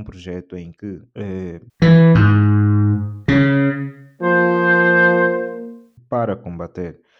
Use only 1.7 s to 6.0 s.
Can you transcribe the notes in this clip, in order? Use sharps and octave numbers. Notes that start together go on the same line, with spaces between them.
E3
G#2
C#3
F3 A#3 C5